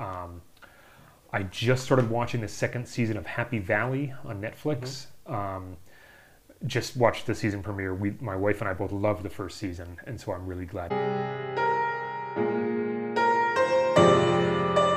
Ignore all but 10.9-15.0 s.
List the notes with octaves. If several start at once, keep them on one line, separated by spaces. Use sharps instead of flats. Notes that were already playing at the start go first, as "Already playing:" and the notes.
Already playing: C3 G3 G#4
A#4
A#2 G#3
A#4
C5
F2 C3 F3 G#3 D5
D5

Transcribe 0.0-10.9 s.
Um, I just started watching the second season of Happy Valley on Netflix. Um, just watched the season premiere. We, my wife and I both loved the first season, and so I'm really glad